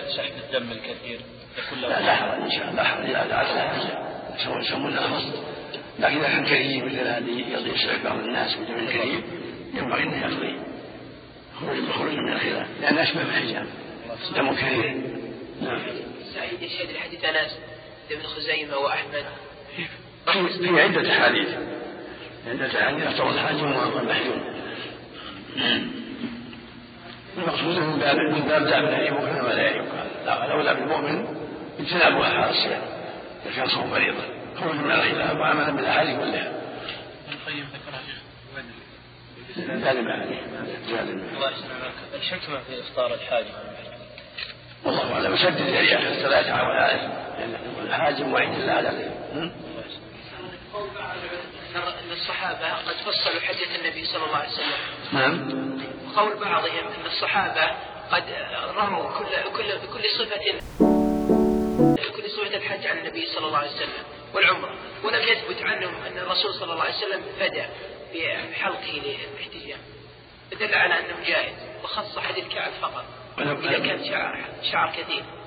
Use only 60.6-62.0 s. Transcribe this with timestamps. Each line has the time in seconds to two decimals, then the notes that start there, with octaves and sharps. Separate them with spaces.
60.79 F#3 A3 D4 F#4
61.29 F#3 A3 D4 F#4
61.78 D3 B3 E4